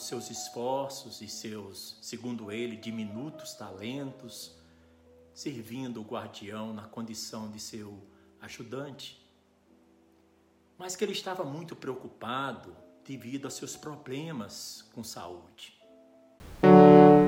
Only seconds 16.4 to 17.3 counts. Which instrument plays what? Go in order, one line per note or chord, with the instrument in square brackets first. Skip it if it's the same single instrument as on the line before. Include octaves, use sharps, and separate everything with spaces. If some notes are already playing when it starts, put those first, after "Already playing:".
[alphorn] D3 [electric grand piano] F#3